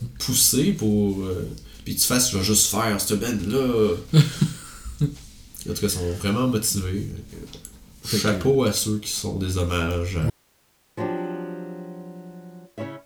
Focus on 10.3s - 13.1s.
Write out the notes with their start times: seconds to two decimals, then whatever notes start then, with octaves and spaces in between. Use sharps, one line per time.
10.97 F3 F#3 C4 D4 G4
12.78 C#3 C#4 E4 C#5 E5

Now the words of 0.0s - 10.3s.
poussé pour. euh, puis tu fasses, je vais juste faire cette band-là. en tout cas, ils sont vraiment motivés. Que- Chapeau à ceux qui sont des hommages à.